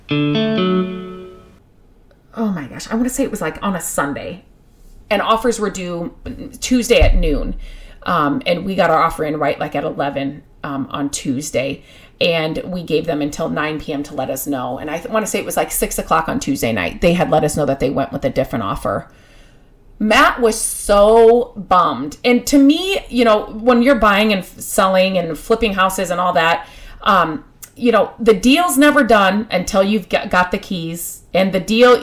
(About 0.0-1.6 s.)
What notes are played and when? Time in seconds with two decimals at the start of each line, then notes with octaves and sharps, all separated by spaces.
0.11 D3
0.35 A3
0.58 F#3